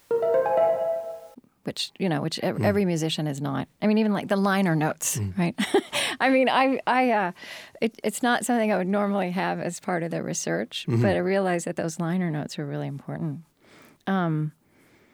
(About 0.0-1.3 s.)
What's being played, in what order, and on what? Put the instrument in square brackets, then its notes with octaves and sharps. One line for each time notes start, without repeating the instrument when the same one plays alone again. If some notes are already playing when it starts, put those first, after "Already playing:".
[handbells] A#4
E5
C5
G#5
E5